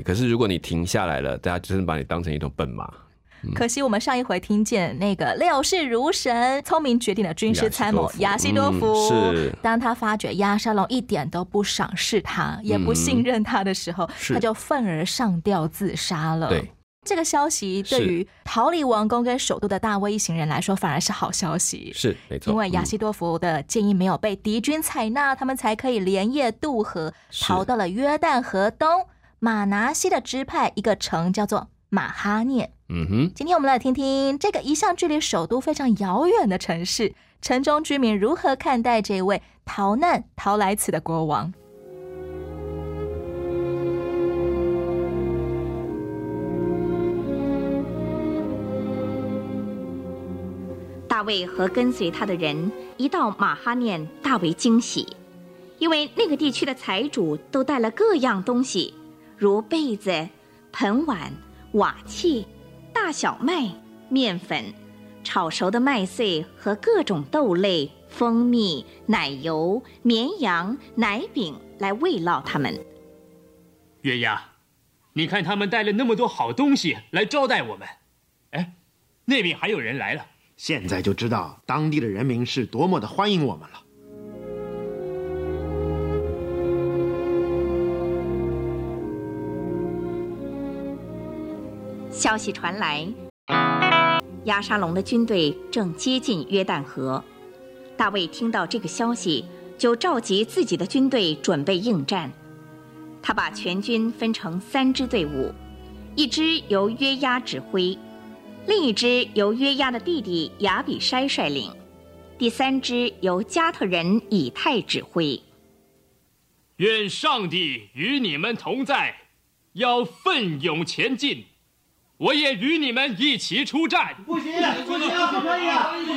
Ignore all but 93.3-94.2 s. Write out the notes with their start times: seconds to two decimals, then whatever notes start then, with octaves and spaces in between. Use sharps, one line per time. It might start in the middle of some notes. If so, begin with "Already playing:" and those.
93.49 C#3 E3 B3
93.82 F#4
93.92 E4